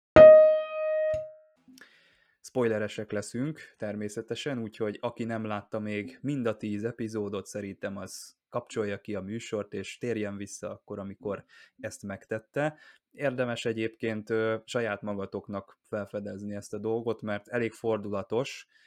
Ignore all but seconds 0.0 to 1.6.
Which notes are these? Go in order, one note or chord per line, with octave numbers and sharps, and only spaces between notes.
D#5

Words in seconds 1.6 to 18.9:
Spoileresek leszünk természetesen, úgyhogy aki nem látta még mind a tíz epizódot, szerintem az kapcsolja ki a műsort, és térjen vissza akkor, amikor ezt megtette. Érdemes egyébként saját magatoknak felfedezni ezt a dolgot, mert elég fordulatos,